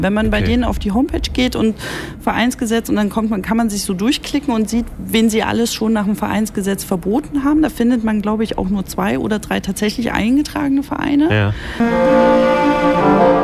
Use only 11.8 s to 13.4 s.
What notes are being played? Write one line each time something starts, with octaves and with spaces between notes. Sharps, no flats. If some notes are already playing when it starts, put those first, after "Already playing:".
Already playing: A#3
F3
D4
F3
F3
D3 G3
F3 A#3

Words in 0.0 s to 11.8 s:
Wenn man okay. bei denen auf die Homepage geht und Vereinsgesetz und dann kommt man, kann man sich so durchklicken und sieht, wen sie alles schon nach dem Vereinsgesetz verboten haben. Da findet man, glaube ich, auch nur zwei oder drei tatsächlich eingetragene Vereine. Ja.